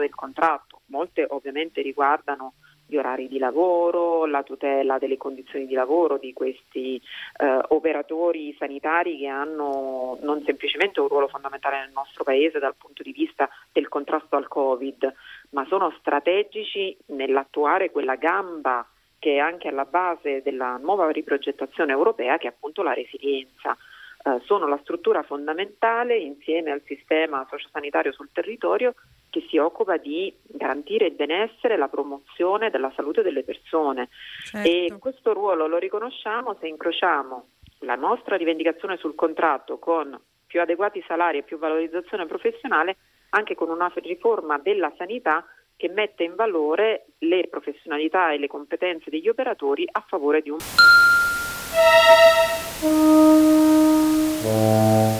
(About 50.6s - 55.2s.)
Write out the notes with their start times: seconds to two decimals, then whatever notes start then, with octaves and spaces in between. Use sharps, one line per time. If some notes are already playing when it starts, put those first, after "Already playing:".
50.79 F6
51.70 E5 A#5
52.83 D#4
54.41 A2